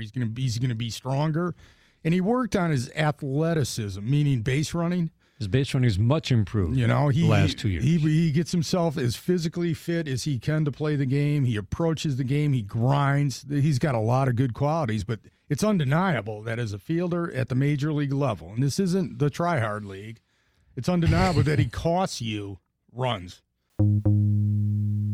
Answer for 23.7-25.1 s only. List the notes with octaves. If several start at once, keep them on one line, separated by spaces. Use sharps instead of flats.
G#2
G#2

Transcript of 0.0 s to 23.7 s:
He's going to he's going to be stronger, and he worked on his athleticism, meaning base running. His base running is much improved. You know, he the last two years. He, he gets himself as physically fit as he can to play the game. He approaches the game. He grinds. He's got a lot of good qualities, but it's undeniable that as a fielder at the major league level, and this isn't the try hard league, it's undeniable that he costs you runs.